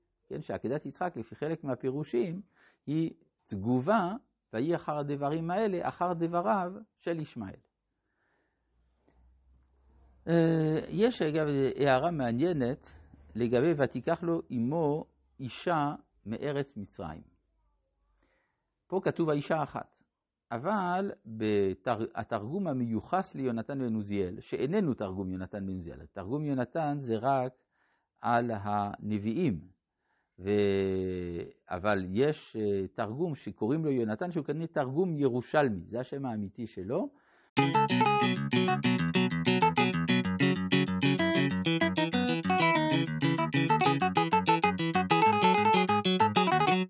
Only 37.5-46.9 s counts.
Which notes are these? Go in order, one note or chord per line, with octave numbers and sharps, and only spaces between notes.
C#3 E3 G#4
C#2 A4
B2 F#3
A4
C#2 G#4
B2 F#3
C#2
B2 F#3
C#2 F#4
B2 F#3
E2
B2 F#3
E2
B2 F#3
E2 A4
B2 F#3 G#4
E2
B2 F#3
F#2
C#3 F#3
F#2
C#3 F#3
F#2
C#3 F#3
F#2 E4
C#3 F#3
F#2
E3
F#2 E4
E3 D#4
F#2 B3
E3
F#2
F#4
E3 E4
D#2 D#4
C#3 E3
D#2
C#3 E3
D#2 E4
C#3 E3
D#2 A4
F#4
C#3 E3 G#4
F#2 F#4
E3 G#4
F#2 A4
E3 A4
F#2 G#4
E3
F#2 F#4
E3 G#4
G#2 A4
G#4
F#3 A4
G#2 G#4
A4
F#3 G#4
G#2 G#4
F#3
G#2 A4
F#3 G#4
E4
D#2 F#4
G#4
D#3 F#4
F#3